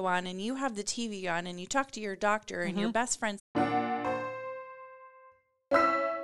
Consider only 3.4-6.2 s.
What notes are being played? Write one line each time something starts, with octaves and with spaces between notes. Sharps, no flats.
A#2 D4 F#5
C5
C#4 E4 E6 B6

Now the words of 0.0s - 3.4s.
on and you have the TV on and you talk to your doctor and your best friend